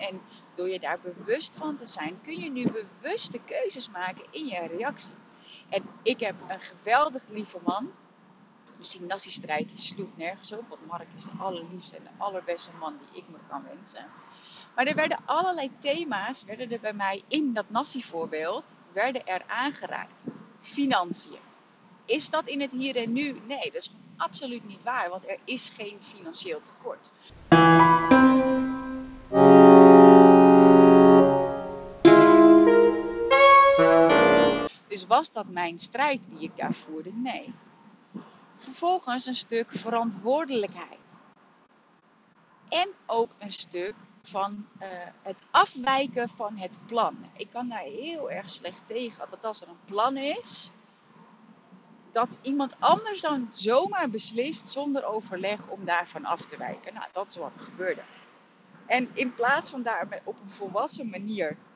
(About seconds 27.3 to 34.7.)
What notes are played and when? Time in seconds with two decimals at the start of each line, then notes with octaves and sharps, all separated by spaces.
27.52 E3
27.79 B5
28.11 C4
29.33 C#3 F#3 C#4 G4 D#5
32.05 G#3 E4 F4
32.67 A#4
33.31 C#5
33.79 E3
34.09 G#2 C#3 F3 A#3 D4